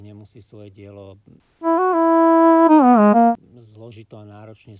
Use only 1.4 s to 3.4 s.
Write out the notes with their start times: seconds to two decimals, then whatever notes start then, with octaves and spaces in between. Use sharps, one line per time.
1.64 E4
1.78 F#4
1.94 E4
2.69 D#4
2.83 B3
2.98 G#3
3.14 A#3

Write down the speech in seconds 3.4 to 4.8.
zložito a náročne